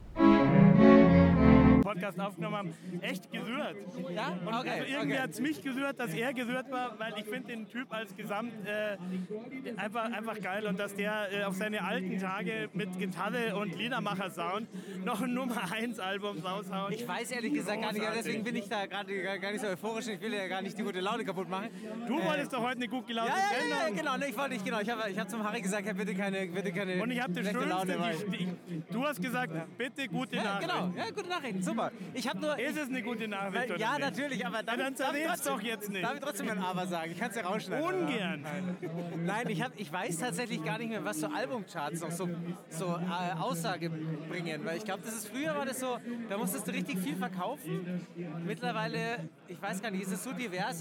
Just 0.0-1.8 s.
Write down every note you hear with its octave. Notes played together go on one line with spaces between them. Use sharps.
G#3 C#4 E4
C#3 E3 G3
F3 A3 C#4 F#4
F2 C#3 F3 A#3 C#4
D2 C3 F3 A3 C4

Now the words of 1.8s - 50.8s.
Podcast aufgenommen haben, echt gerührt. Ja? Und Okay, also irgendwie okay. hat es mich gerührt, dass er gerührt war, weil ich finde den Typ als Gesamt äh, einfach, einfach geil und dass der äh, auf seine alten Tage mit Gitarre und Liedermacher-Sound noch ein Nummer 1 Album raushaut. Ich weiß ehrlich gesagt gar nicht, ja, Großartig. deswegen bin ich da gerade gar nicht so euphorisch. Ich will ja gar nicht die gute Laune kaputt machen. Du Äh, wolltest doch heute eine gut gelaunte Ja, ja, ja, ja, Sendung. genau. Ne, ich wollte nicht, genau. Ich habe ich hab zum Harry gesagt, ja, bitte keine, bitte keine Und ich habe das Schönste, Laune. Die, die, du hast gesagt, bitte gute ja, Nachricht. genau. Ja, gute Nachrichten. Super. Ich habe nur... Ist es eine gute Nachricht weil, ja, nicht? natürlich, aber darf, Ja, dann darf trotzdem- doch jetzt nicht. Darf ich trotzdem ein Aber sagen? Ich kann es ja rausschneiden. Ungern. Nein, ich, hab, ich weiß tatsächlich gar nicht mehr, was so Albumcharts noch so, so äh, Aussage bringen. Weil ich glaube, das ist früher war das so, da musstest du richtig viel verkaufen. Mittlerweile, ich weiß gar nicht, ist es so divers?